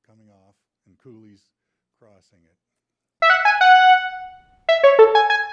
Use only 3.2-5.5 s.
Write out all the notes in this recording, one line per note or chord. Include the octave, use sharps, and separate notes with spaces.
E5
F#5
G#5
F#5
E5
C#5
A4
G#5
G#5